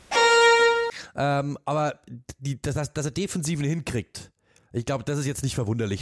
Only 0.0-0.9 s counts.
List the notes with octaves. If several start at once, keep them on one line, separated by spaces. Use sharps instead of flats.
A#4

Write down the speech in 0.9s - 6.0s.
Ähm, aber die, dass, dass er Defensiven hinkriegt, ich glaube, das ist jetzt nicht verwunderlich.